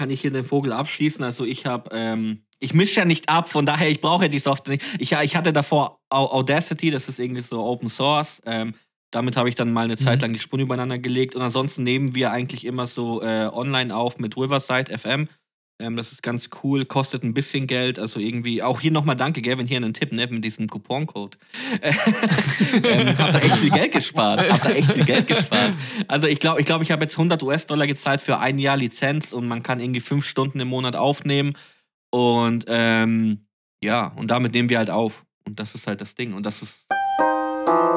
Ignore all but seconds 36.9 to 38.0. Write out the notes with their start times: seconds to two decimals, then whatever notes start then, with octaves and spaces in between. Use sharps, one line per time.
36.91 G5
37.19 D#4 C5
37.67 E3 F3